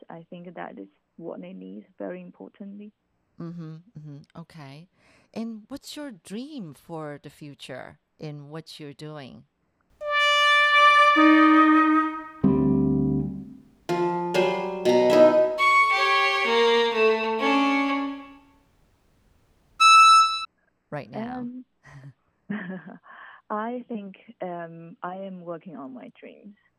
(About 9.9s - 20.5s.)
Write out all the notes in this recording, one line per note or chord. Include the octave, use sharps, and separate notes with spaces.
D5
D6
D#4
D2 G3 C4
F3
F#3 G3 C5 G#5
B2 A#5
D#4 E4 E5
C#6
G4 C#5
A#3
A3
C#4 D4
E6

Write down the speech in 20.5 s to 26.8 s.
right now? Um, I think um, I am working on my dreams.